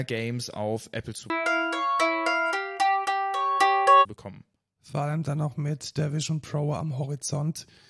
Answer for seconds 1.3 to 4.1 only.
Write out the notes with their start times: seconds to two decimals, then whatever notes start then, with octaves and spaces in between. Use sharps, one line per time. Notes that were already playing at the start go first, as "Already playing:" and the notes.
Already playing: E4
1.46 F5
1.73 C#5
2.00 E4
2.26 F5
2.53 G4
2.80 G4
3.07 G4
3.34 C#5
3.60 G4
3.87 C#5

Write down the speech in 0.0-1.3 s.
Games auf Apple zu